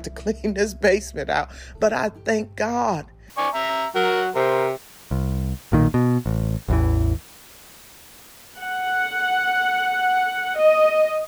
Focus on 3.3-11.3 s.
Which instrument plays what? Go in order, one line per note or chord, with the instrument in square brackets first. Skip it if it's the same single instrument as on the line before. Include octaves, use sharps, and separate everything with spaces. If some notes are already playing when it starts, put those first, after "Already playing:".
[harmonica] D5 G#5 C#6
E5 A#5
[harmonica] F#3 F#5 [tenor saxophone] A#4
[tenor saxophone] C3 [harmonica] A#4 C5
[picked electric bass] C2
B1 A#2 D#3
B2
A1
A1 E2 E3
[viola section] F#5
D#5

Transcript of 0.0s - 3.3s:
to clean this basement out. But i thank god